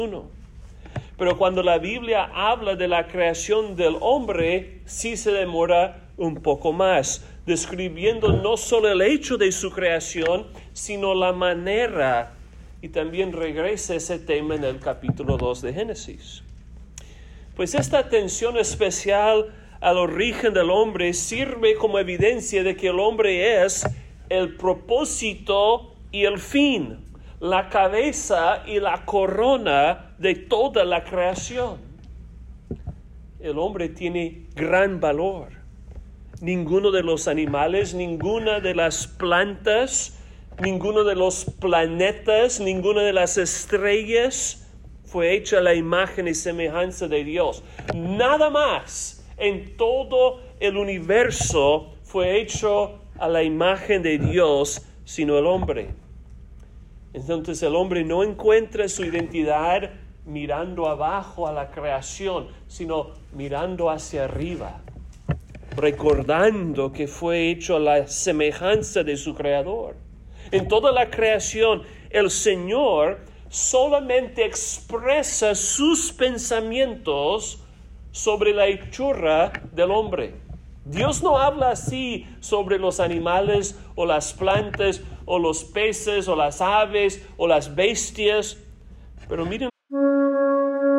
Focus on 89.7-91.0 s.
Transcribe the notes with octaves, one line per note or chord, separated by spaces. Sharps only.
C#4
C#4
C#4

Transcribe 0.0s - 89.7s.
1. Pero cuando la Biblia habla de la creación del hombre, sí se demora un poco más, describiendo no solo el hecho de su creación, sino la manera. Y también regresa ese tema en el capítulo 2 de Génesis. Pues esta atención especial al origen del hombre sirve como evidencia de que el hombre es el propósito y el fin, la cabeza y la corona de toda la creación. El hombre tiene gran valor ninguno de los animales, ninguna de las plantas, ninguno de los planetas, ninguna de las estrellas fue hecha la imagen y semejanza de Dios. Nada más en todo el universo fue hecho a la imagen de Dios, sino el hombre. Entonces el hombre no encuentra su identidad mirando abajo a la creación, sino mirando hacia arriba, recordando que fue hecho a la semejanza de su creador. En toda la creación, el Señor solamente expresa sus pensamientos sobre la hechura del hombre. Dios no habla así sobre los animales o las plantas o los peces o las aves o las bestias. Pero miren